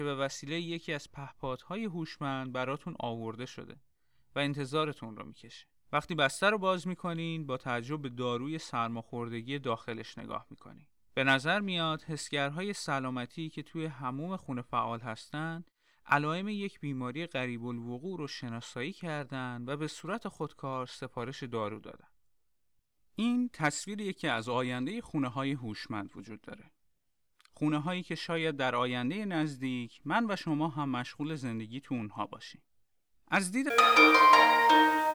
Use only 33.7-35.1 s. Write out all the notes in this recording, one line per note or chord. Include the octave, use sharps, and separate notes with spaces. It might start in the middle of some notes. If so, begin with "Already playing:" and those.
Already playing: A#3
D#6
D#4 D6
C6
A#3 A#5
D#4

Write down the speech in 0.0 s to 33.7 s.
به وسیله یکی از پهپادهای هوشمند براتون آورده شده و انتظارتون رو می‌کشه. وقتی بسته رو باز می‌کنین با تعجب به داروی سرماخوردگی داخلش نگاه می‌کنین. به نظر میاد حسگرهای سلامتی که توی هموم خونه فعال هستند علائم یک بیماری غریب الوقوع رو شناسایی کردند و به صورت خودکار سفارش دارو دادن. این تصویر یکی از آینده خونه های هوشمند وجود داره. خونه هایی که شاید در آینده نزدیک من و شما هم مشغول زندگی تو اونها باشیم. از دید